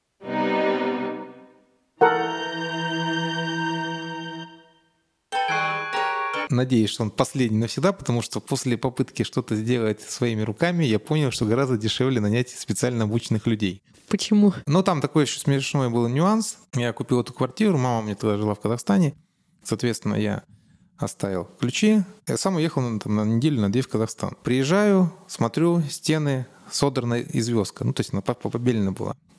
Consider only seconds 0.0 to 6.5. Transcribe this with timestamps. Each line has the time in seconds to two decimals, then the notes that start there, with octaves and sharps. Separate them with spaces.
0.25 C3 G3 B3 D#4
2.01 E3 A4 A#4 F#5 A#5 G6
5.32 A4 B4 G5 A5 G7
5.48 D#3 G3 G#3 C#6 F#6 G#6 C7 D7
5.93 G4 G#4 A#4 C#5 A#5 A#6
6.33 C3 D4 A4 B4 F6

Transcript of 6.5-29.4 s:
Надеюсь, что он последний навсегда, потому что после попытки что-то сделать своими руками, я понял, что гораздо дешевле нанять специально обученных людей. Почему? Ну, там такой еще смешной был нюанс. Я купил эту квартиру, мама мне тогда жила в Казахстане. Соответственно, я оставил ключи. Я сам уехал на, там, на неделю, на две в Казахстан. Приезжаю, смотрю, стены содрана из звездка. Ну, то есть она побелена была.